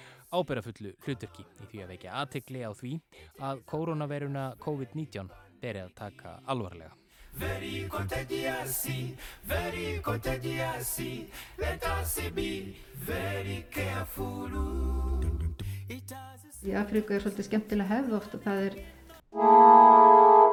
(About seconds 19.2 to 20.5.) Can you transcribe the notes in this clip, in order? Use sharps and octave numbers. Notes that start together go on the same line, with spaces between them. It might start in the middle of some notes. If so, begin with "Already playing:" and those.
A3 A#3 E4 G#4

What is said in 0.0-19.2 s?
ábyrrafullu hluturki í því að vekja aðtegli á því að koronaviruna COVID-19 beri að taka alvarlega. Very contagious, very contagious, let us be very careful. Í Afríku er svolítið skemmtilega hefð ofta, það er,